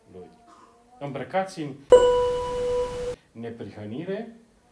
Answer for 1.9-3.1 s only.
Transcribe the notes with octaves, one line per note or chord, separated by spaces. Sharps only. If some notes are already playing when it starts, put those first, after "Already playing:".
B4